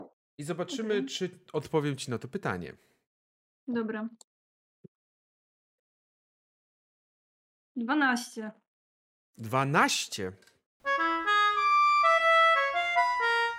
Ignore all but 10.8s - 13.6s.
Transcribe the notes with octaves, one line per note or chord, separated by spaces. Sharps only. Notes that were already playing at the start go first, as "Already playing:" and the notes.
C#5
E4
G#4
D6
E5
E5
C#5
F5
B5
A#4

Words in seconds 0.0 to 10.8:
i zobaczymy, czy odpowiem ci na to pytanie. Dobra. 12. 12.